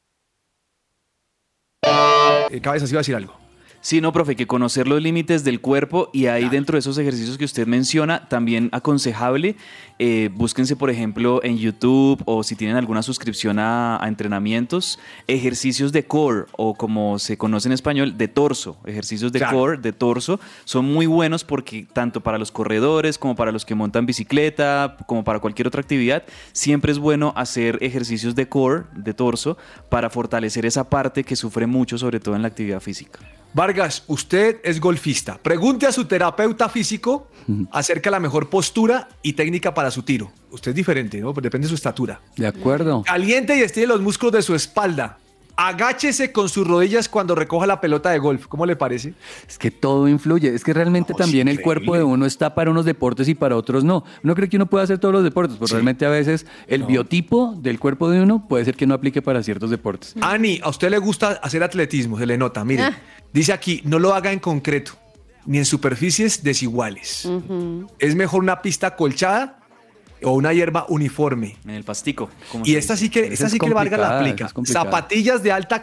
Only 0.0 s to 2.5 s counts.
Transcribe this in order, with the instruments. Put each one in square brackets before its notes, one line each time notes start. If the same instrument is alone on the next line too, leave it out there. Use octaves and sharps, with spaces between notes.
[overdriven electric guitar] A4 D5 [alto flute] E5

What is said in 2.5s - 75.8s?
Eh, Cabezas iba a decir algo. Sí, no, profe, que conocer los límites del cuerpo y ahí dentro de esos ejercicios que usted menciona, también aconsejable, eh, búsquense, por ejemplo, en YouTube o si tienen alguna suscripción a, a entrenamientos, ejercicios de core o como se conoce en español, de torso. Ejercicios de Claro. core, de torso, son muy buenos porque tanto para los corredores como para los que montan bicicleta, como para cualquier otra actividad, siempre es bueno hacer ejercicios de core, de torso, para fortalecer esa parte que sufre mucho, sobre todo en la actividad física. Vargas, usted es golfista. Pregunte a su terapeuta físico acerca de la mejor postura y técnica para su tiro. Usted es diferente, ¿no? Depende de su estatura. De acuerdo. Caliente y estire los músculos de su espalda. agáchese con sus rodillas cuando recoja la pelota de golf. ¿Cómo le parece? Es que todo influye. Es que realmente también el cuerpo de uno está para unos deportes y para otros no. Uno cree que uno puede hacer todos los deportes, pero realmente a veces el biotipo del cuerpo de uno puede ser que no aplique para ciertos deportes. Ani, a usted le gusta hacer atletismo, se le nota. Mire, Ah. Dice aquí, no lo haga en concreto, ni en superficies desiguales. Es mejor una pista colchada o una hierba uniforme. En el pastico. Y esta dice. sí que, esta es sí que Vargas la aplica. Zapatillas de alta